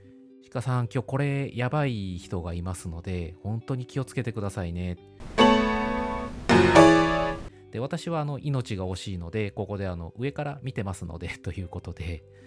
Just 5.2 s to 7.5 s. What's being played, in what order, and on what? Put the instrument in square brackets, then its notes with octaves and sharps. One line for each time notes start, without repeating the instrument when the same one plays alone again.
[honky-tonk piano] A3 B3 C#5 A5 F#7
F#1 F#2 F3
E3 E4 G#4 C#5 D5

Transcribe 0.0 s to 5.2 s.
鹿さん、今日これやばい人がいますので、本当に気をつけてくださいね。